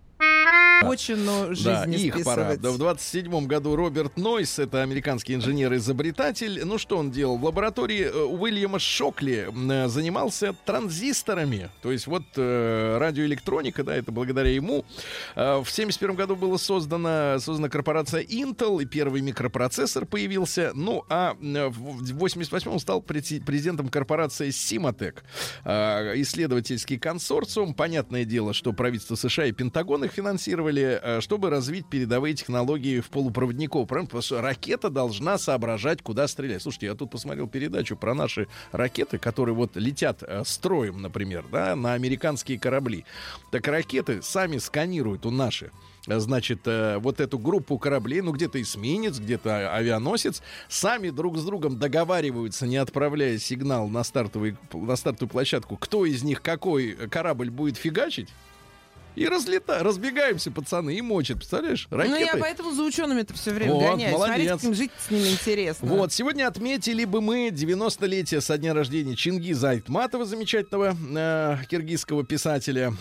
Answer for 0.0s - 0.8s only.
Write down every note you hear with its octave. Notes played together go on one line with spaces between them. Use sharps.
D#4
E4
F4